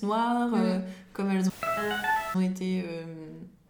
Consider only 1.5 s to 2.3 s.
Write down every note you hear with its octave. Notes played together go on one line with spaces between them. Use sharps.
E5
G#3
F#5
A5
E5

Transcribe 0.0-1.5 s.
noire. Mm. euh, comme elles